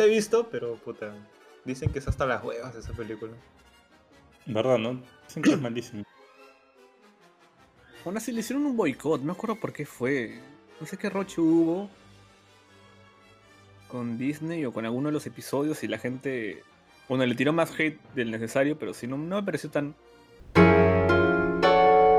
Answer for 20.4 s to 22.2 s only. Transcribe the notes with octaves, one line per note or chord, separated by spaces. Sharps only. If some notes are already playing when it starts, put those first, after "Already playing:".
F#2 F3 C#4 E4 G#4 C#7
F4
A4 C#5 D5 F#5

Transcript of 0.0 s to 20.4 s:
he visto, pero puta. Dicen que es hasta las huevas esa película. ¿Verdad, no? Dicen que es malísimo. Aún así le hicieron un boicot, no me acuerdo por qué fue. No sé qué roche hubo con Disney o con alguno de los episodios y la gente. Bueno, le tiró más hate del necesario, pero sí, no, me pareció tan,